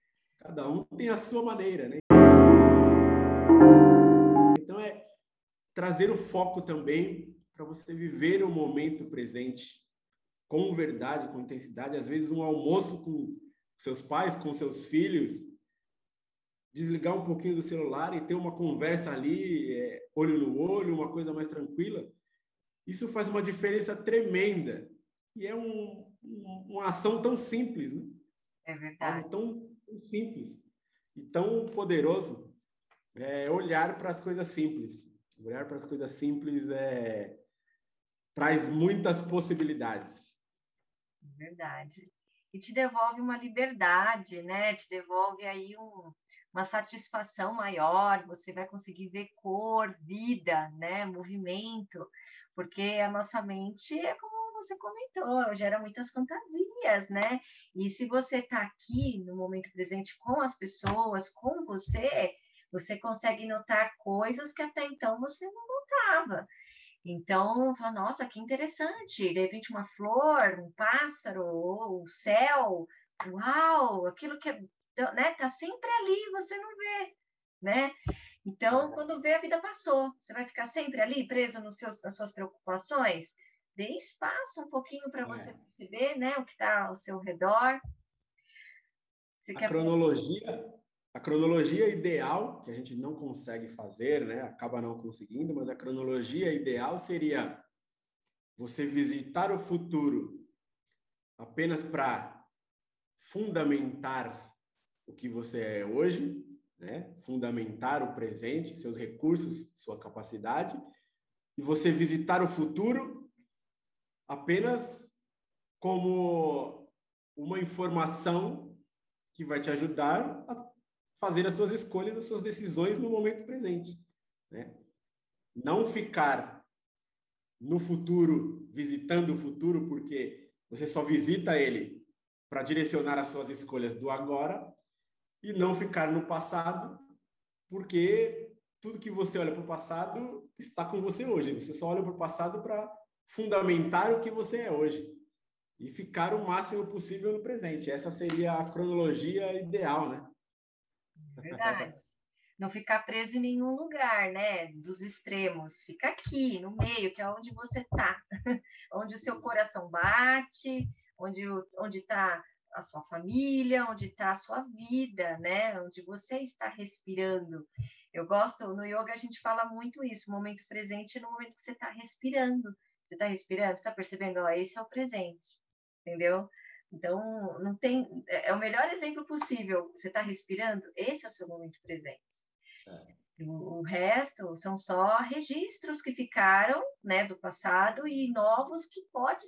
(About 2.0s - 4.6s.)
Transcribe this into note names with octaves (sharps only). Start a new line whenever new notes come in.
E2 C3 F3 A3 C#4 D#4
E4
E4
D3 G3 C4 D#4 F4
D4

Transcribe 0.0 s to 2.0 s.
Cada um tem a sua maneira, né?